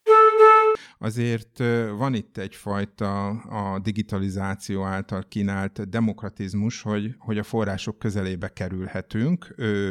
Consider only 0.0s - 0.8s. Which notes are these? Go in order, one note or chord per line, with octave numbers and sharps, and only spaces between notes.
A4
A4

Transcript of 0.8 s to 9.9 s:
azért van itt egyfajta a digitalizáció által kínált demokratizmus, hogy, hogy a források közelébe kerülhetünk,